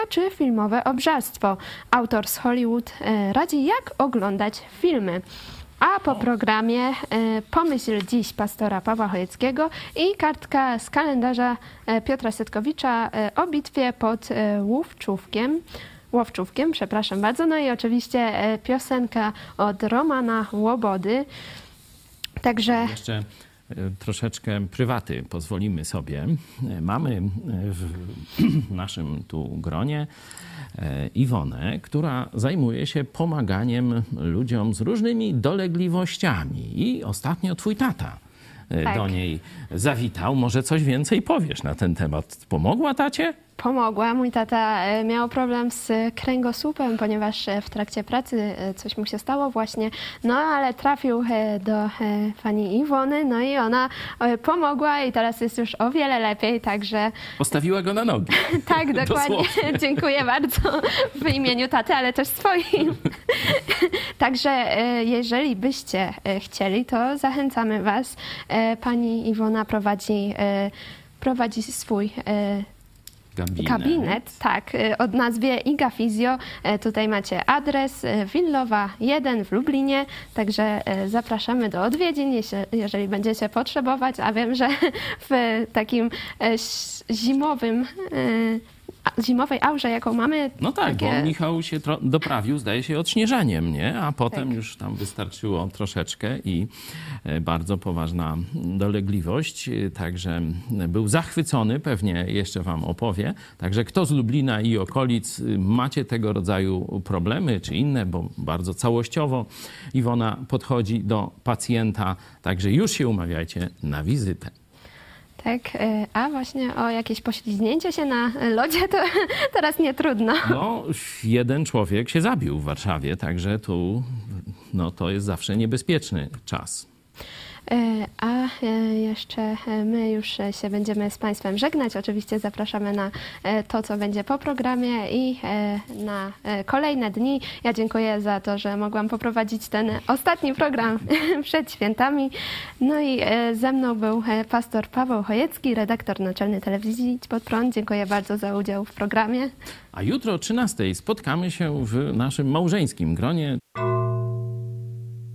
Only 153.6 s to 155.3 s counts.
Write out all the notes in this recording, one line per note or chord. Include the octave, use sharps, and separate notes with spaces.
A#2 G#3 F#4 E5 B5 C6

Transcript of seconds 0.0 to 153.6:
czy filmowe obżarstwo. Autor z Hollywood e, radzi jak oglądać filmy. A po programie Pomyśl dziś pastora Pawła Chojeckiego i kartka z kalendarza Piotra Setkowicza o bitwie pod Łówczówkiem. Łowczówkiem, przepraszam bardzo. No i oczywiście piosenka od Romana Łobody. Także Jeszcze e, troszeczkę prywaty pozwolimy sobie. E, Mamy e, w naszym tu gronie Iwonę, która zajmuje się pomaganiem ludziom z różnymi dolegliwościami. I ostatnio twój tata Tak. do niej zawitał. Może coś więcej powiesz na ten temat. Pomogła tacie? Pomogła. Mój tata e, miał problem z kręgosłupem, ponieważ e, w trakcie pracy e, coś mu się stało właśnie. No ale trafił do pani Iwony, no i ona pomogła i teraz jest już o wiele lepiej, także Postawiła go na nogi. tak, dokładnie. Dziękuję bardzo w imieniu taty, ale też swoim. Także jeżeli byście chcieli, to zachęcamy Was. Pani Iwona prowadzi, prowadzi swój Gabinet. Kabinet, tak, y, o nazwie Iga Fizjo. E, Tutaj macie adres e, Willowa 1 w Lublinie, także e, zapraszamy do odwiedzin, jeżeli będziecie potrzebować, a wiem, że w takim e, zimowym, zimowej aurze, jaką mamy, No tak, takie- bo Michał się doprawił, zdaje się, odśnieżaniem, nie? A potem Tak. już tam wystarczyło troszeczkę i e, bardzo poważna dolegliwość. e, Także był zachwycony, pewnie jeszcze wam opowie. Także kto z Lublina i okolic y, macie tego rodzaju problemy czy inne, bo bardzo całościowo Iwona podchodzi do pacjenta. Także już się umawiajcie na wizytę. Tak, e, a właśnie o jakieś poślizgnięcie się na lodzie, to teraz nie trudno. No, jeden człowiek się zabił w Warszawie, także tu no, to jest zawsze niebezpieczny czas. E, A e, jeszcze e, my już się będziemy z Państwem żegnać. Oczywiście zapraszamy na to, co będzie po programie i na kolejne dni. Ja dziękuję za to, że mogłam poprowadzić ten ostatni program przed świętami. No i ze mną był pastor Paweł Chojecki, redaktor naczelny telewizji Idź Pod Prąd. Dziękuję bardzo za udział w programie. A jutro o 13 spotkamy się w naszym małżeńskim gronie,